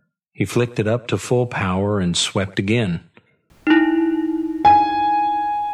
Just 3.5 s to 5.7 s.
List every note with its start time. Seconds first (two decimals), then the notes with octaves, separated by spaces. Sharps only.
3.67 D#4 E4
4.65 G#5